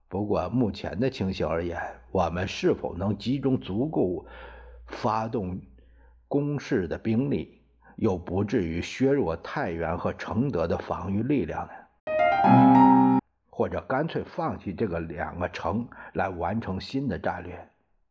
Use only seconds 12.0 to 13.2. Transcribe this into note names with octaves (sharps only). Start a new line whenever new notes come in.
D#5
F5
G5
C3 G3 G#5
A#5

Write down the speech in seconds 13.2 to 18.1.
或者干脆放弃这个两个城，来完成新的战略？